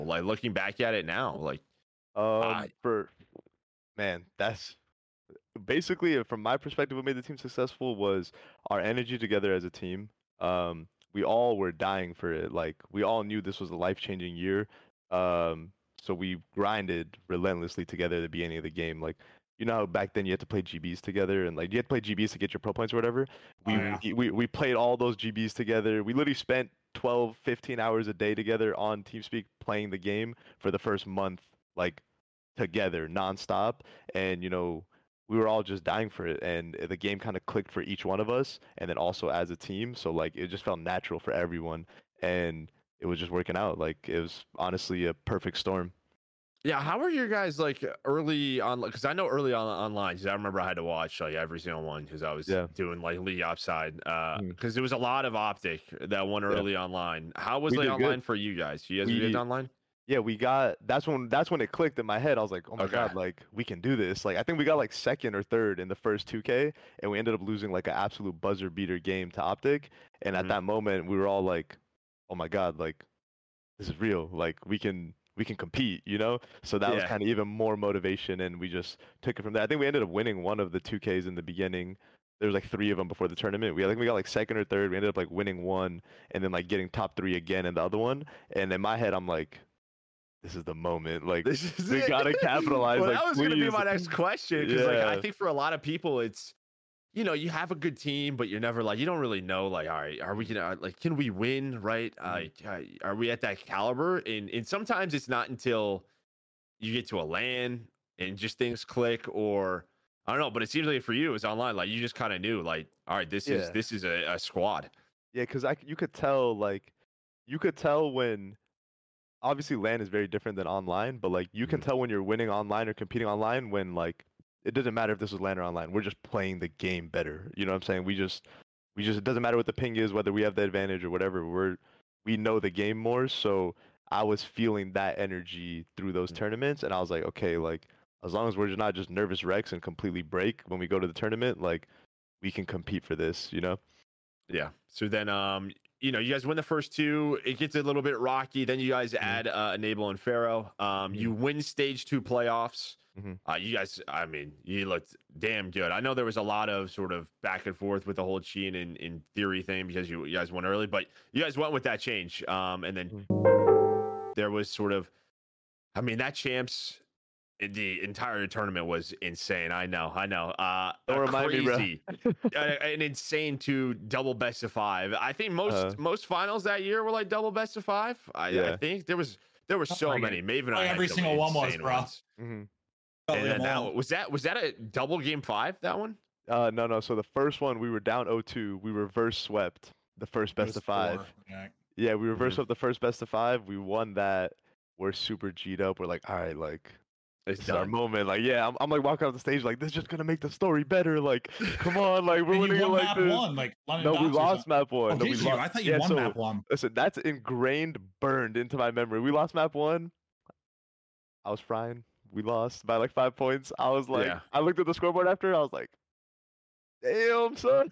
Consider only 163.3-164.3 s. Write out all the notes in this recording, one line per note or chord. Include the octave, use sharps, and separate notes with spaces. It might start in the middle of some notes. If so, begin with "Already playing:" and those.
Already playing: G#2 D#3 F#3
A#4 C5
A#4
G4 A4